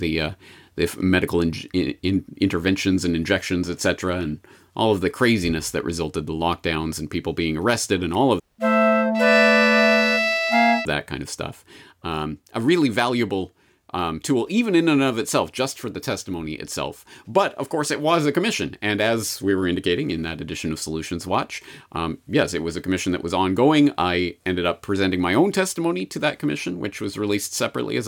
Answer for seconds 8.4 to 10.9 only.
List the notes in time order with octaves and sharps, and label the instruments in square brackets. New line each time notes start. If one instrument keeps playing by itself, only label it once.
[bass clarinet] A3 [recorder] C5 [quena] E5
[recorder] B4 [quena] D5 [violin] E5
[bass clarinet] A#3 [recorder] F5 [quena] G#5